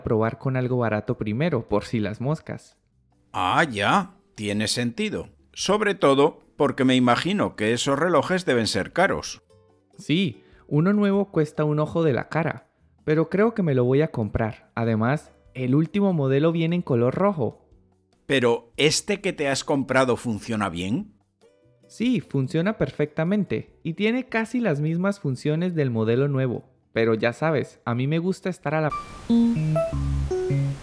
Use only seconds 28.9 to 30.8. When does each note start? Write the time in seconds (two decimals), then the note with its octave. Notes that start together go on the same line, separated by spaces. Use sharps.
28.91 D6
29.30 A#3
29.56 D#3
29.76 E5
29.93 C#2
30.31 F#4
30.50 C#3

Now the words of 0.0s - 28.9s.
probar con algo barato primero, por si las moscas. Ah, ya, tiene sentido. Sobre todo porque me imagino que esos relojes deben ser caros. Sí, uno nuevo cuesta un ojo de la cara, pero creo que me lo voy a comprar. Además, el último modelo viene en color rojo. Pero, ¿este que te has comprado funciona bien? Sí, funciona perfectamente y tiene casi las mismas funciones del modelo nuevo, pero ya sabes, a mí me gusta estar a la